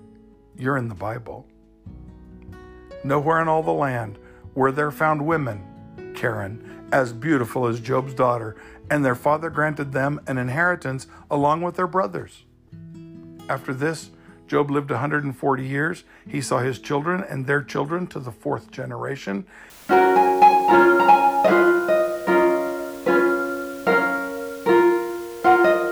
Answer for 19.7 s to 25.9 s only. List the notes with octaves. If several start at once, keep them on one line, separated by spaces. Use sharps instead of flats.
C#4 F#4 A#4
G#5
G#5
C#4 F4 A#4 A#5
A#5
G#5
D#5
F4 G#4 B4 F5
D#5
C#4 F4 A#4 D#5
C#4 F4 B4
C#4 F4 A#4 F5
F4 A#4
F4 A#4 F#5
D#5